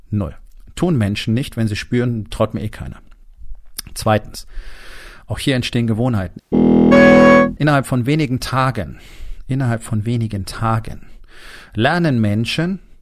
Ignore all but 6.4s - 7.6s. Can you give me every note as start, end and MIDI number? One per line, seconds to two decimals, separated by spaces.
6.52 7.51 28
6.92 7.42 59
6.92 7.42 73